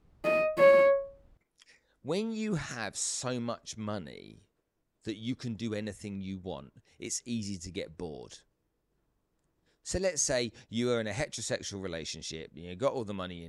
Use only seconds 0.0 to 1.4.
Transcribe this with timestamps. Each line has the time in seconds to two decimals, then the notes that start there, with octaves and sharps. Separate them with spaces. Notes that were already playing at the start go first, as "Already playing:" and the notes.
0.25 D#5
0.58 C#5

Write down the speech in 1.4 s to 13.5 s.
when you have so much money that you can do anything you want, it's easy to get bored. So let's say you are in a heterosexual relationship, you got all the money you